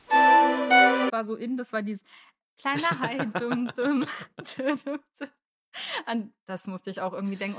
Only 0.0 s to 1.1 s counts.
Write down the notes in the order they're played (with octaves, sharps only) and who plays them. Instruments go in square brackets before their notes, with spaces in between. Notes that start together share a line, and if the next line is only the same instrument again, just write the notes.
[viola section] C4 E4 B4 D5 [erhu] A5
[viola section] C4 G4 B4 D5 [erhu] F#5